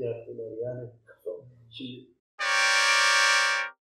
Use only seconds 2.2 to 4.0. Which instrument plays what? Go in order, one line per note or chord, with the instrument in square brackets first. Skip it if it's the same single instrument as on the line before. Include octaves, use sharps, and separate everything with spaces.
[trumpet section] C4 G4 A#4 C#5 D5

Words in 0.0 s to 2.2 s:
yaktılar yani. Şimdi